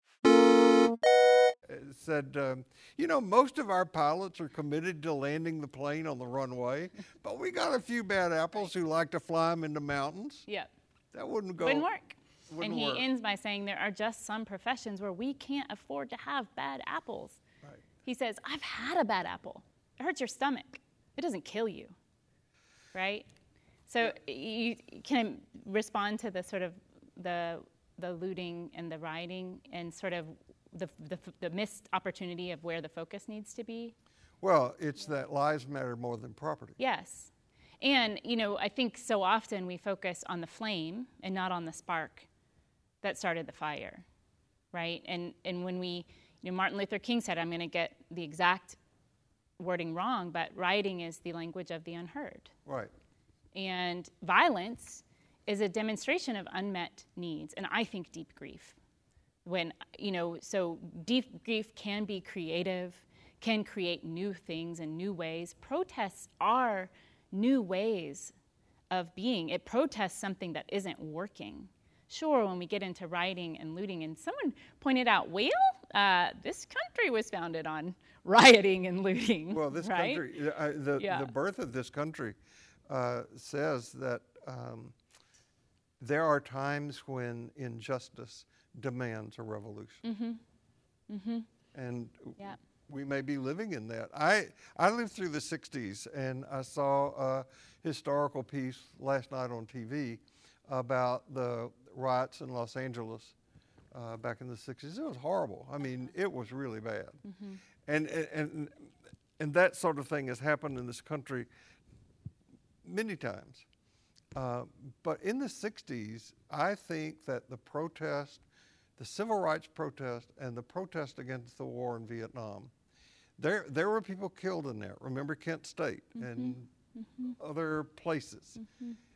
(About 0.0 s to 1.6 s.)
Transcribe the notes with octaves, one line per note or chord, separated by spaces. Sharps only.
A#3 C#4 F4 A4
B4 D#5 F#5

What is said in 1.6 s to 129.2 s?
uh, Said, um, you know, most of our pilots are committed to landing the plane on the runway, but we got a few bad apples who like to fly them into mountains. Yep. That wouldn't go. Wouldn't work. Wouldn't and he work. ends by saying there are just some professions where we can't afford to have bad apples. Right. He says, I've had a bad apple. It hurts your stomach. It doesn't kill you. Right? So you can respond to the sort of the the looting and the rioting and sort of the, the, the missed opportunity of where the focus needs to be. Well, it's that lives matter more than property. Yes. And, you know, I think so often we focus on the flame and not on the spark that started the fire, right? And, and when we, you know, Martin Luther King said, I'm going to get the exact wording wrong, but rioting is the language of the unheard. Right. And violence is a demonstration of unmet needs, and I think deep grief. When, you know, so deep grief can be creative, can create new things and new ways. Protests are new ways of being. It protests something that isn't working. Sure, when we get into rioting and looting, and someone pointed out, well, uh, this country was founded on rioting and looting. Well, this right? country, uh, the, Yeah. the birth of this country uh, says that um, there are times when injustice demands a revolution. Mm-hmm. Mm-hmm. And Yeah. we may be living in that. I, I lived through the 60s and I saw a historical piece last night on TV about the riots in Los Angeles uh, back in the 60s. It was horrible. I mean, it was really bad. Mm-hmm. And, and, and, and that sort of thing has happened in this country many times. Uh, but in the 60s, I think that the protest, the civil rights protest, and the protest against the war in Vietnam, there, there were people killed in there. Remember Kent State and other places.